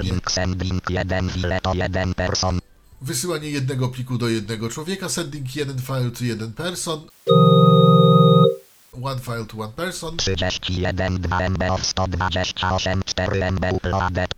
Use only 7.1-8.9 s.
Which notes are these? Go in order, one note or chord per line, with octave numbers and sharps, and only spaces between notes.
C3 D#3 F3 D#6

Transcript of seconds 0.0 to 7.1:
Link sending 1 file to 1 person. Wysyłanie jednego pliku do jednego człowieka. Sending jeden file to jeden person.